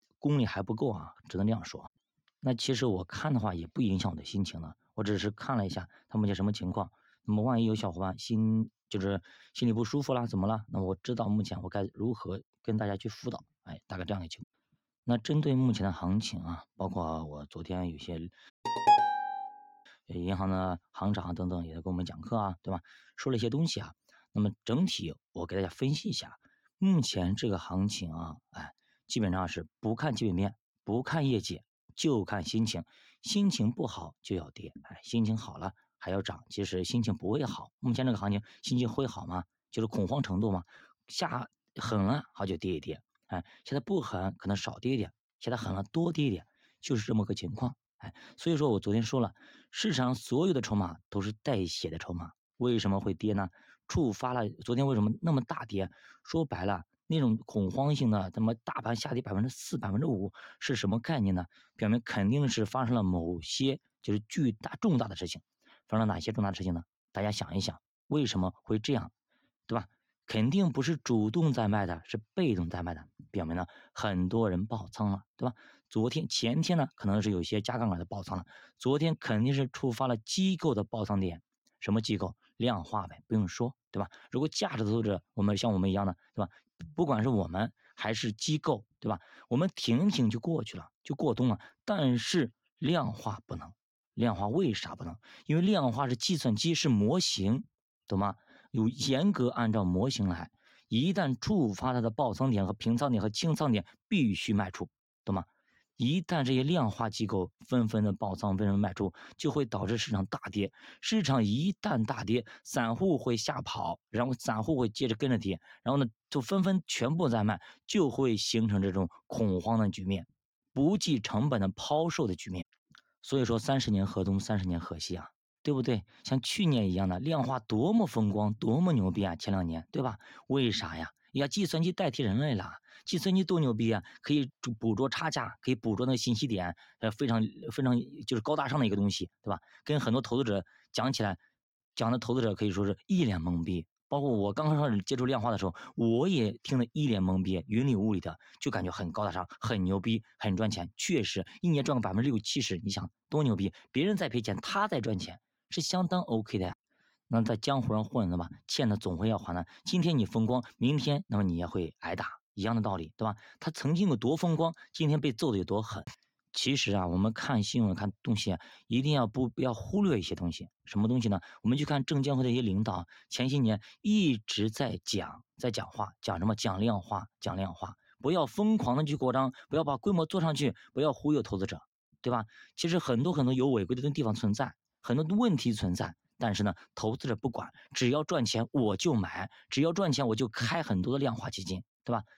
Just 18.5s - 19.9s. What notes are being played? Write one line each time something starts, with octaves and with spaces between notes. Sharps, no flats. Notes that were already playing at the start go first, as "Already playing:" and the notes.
A#5
A#5
G#5
G5